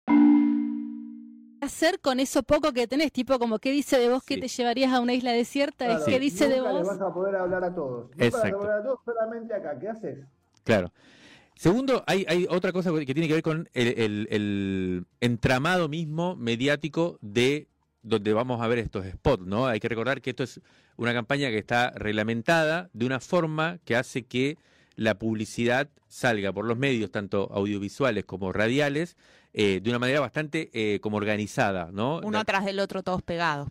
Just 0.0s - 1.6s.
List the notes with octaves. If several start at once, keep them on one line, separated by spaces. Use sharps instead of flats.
A#3 D4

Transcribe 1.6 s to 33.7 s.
hacer con eso poco que tenés, tipo como qué dice de vos que Sí. te llevarías a una isla desierta, Claro, es qué dice de nunca le vos. vas a poder hablar a todos. Nunca Exacto. vas a hablar a todos solamente acá. ¿Qué haces? Claro. Segundo, hay, hay otra cosa que tiene que ver con el, el- el entramado mismo mediático de donde vamos a ver estos spots, ¿no? Hay que recordar que esto es una campaña que está reglamentada de una forma que hace que la publicidad salga por los medios, tanto audiovisuales como radiales, eh, de una manera bastante eh, como organizada, ¿no? Uno atrás del otro, todos pegados.